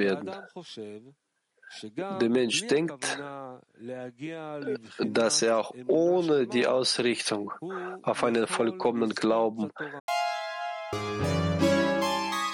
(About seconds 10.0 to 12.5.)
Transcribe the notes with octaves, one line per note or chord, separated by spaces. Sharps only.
E5 F5 G#5 C6
G#2 G#4 D6
F#2 C#3 E3 D5
G3 C#4 E4 C#5
G#5 A5 C6 D6
C#6 D#6 G#6 A#6 B6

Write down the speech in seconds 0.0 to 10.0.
werden. Der Mensch denkt, dass er auch ohne die Ausrichtung auf einen vollkommenen Glauben